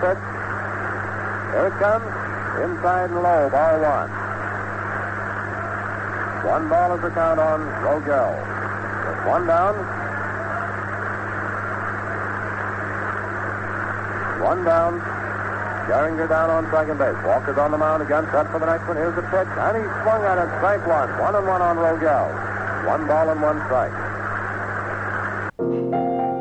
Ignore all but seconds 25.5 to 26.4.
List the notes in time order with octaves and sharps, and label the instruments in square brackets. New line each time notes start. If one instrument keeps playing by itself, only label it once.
[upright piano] C3 F3 A#3
C3 F3 A#3 F5 G5
G5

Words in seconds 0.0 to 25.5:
pitch. Here it comes. Inside and low, ball one. One ball is the count on Rogell. With one down. One down. Gehringer down on second base. Walker's on the mound again, set for the next one. Here's the pitch, and he swung at it. Strike one. One and one on Rogell. One ball and one strike.